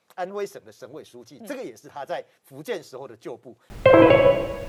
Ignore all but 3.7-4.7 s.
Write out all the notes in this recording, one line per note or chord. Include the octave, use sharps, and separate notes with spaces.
C5
E4
B4
C#5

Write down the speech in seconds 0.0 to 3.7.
安徽省的省委书记，这个也是他在福建时候的旧部。